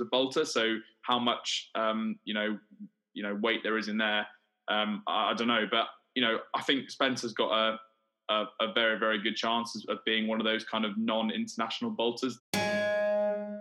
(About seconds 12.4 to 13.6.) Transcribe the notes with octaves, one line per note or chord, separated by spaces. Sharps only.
G#3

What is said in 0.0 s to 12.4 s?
bolter. So how much um, you know you know weight there is in there, um, I, I, don't know. But you know I think Spencer's got a, a, a very very good chance of being one of those kind of non-international bolters